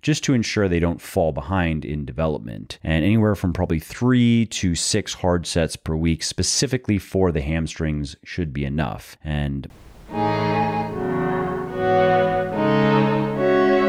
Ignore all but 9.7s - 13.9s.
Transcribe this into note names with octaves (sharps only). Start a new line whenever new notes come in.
A2 E3 A3 D#4 G#4
E2 C#3 F#3
G#2 E3 B3 F#4 C#5
C#3 G#3 D#4 A4
G#3 C#4 F#4 C#5 E5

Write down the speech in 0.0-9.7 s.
just to ensure they don't fall behind in development. And anywhere from probably three to six hard sets per week, specifically for the hamstrings, should be enough. And